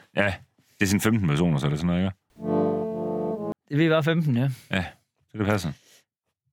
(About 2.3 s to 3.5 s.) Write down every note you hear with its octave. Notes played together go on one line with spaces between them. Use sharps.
G2 D3 F3 A3
G2 D3 F3
A2 E3 G#3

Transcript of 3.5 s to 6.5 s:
ikke? Vi var 15, ja. Så det passer.